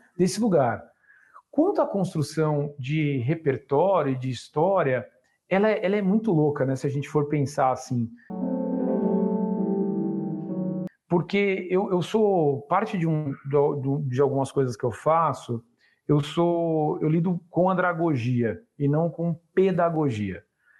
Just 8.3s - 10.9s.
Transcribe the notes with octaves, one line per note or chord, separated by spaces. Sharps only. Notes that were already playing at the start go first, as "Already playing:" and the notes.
Already playing: F#3 A3 D#4 E4 F#4
A3 C4
B3
C4
G3 B3
A3
G3
F#3 A3
E3 G3
D#3
E3
D#3
E3
D#3 F#3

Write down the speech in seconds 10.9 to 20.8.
porque eu, eu sou parte de, um, de, de algumas coisas que eu faço. Eu sou, eu lido com andragogia e não com pedagogia.